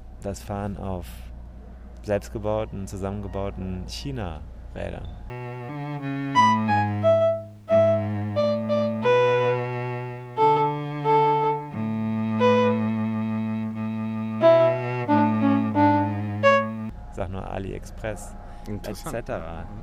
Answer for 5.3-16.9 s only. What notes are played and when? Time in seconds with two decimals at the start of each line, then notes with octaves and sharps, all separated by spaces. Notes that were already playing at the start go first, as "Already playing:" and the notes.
Already playing: B2
5.68 D3
6.01 C#3
6.35 A2 B5
6.68 G#2 G#5
7.03 E5
7.69 G#2 E5
8.37 A2 D5
8.70 D5
9.03 B2 B4
10.38 D3 A4
11.05 A4
11.72 A2
12.40 B4
13.74 A2
14.41 B2 E4
15.08 A2 D4
15.41 C#4
15.75 G#2 D4
16.43 A2 C#5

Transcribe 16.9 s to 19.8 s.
Sag nur AliExpress etc.